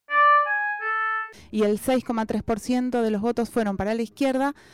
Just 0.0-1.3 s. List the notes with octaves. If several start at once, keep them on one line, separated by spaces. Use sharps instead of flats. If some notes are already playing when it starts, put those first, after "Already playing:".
D5
G#5
A4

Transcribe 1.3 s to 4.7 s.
y el 6,3% de los votos fueron para la izquierda,